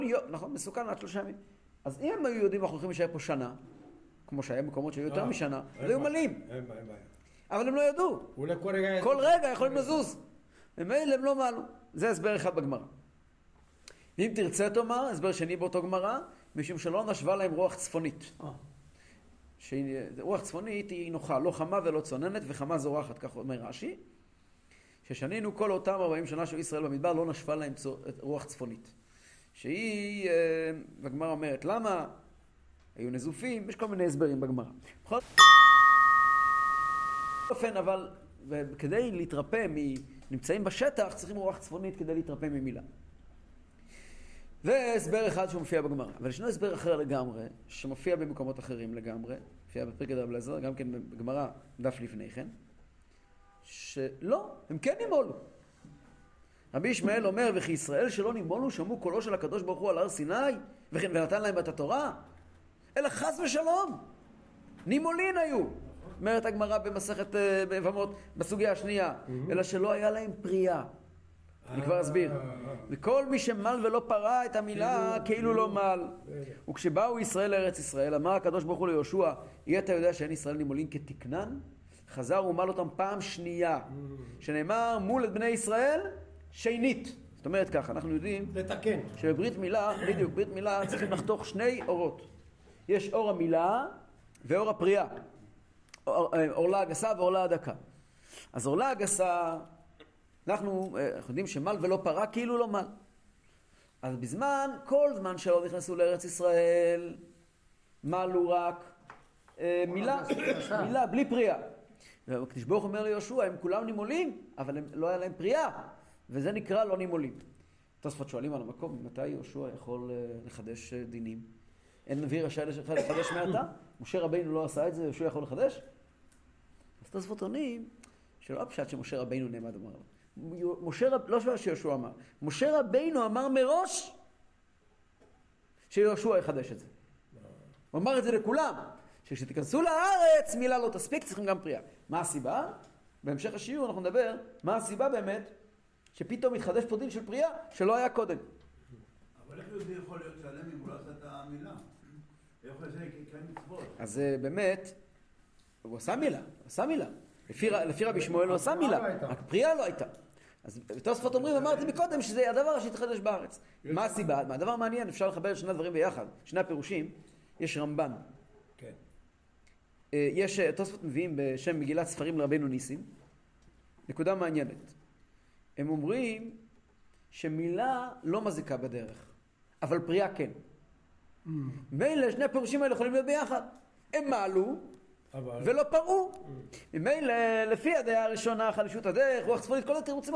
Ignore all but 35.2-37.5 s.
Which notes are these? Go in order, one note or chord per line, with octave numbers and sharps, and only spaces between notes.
C#6 D#6 A#6